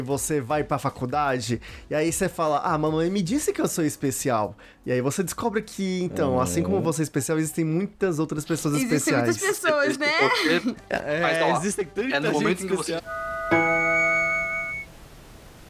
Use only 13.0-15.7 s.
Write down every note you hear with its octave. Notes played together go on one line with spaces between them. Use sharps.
E5 D#6 F#6
E3 E4 C#7